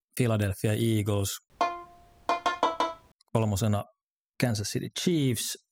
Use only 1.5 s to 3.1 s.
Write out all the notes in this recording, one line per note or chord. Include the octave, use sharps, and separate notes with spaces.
F4
F4
F4
E4
E4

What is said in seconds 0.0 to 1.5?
Philadelphia Eagles,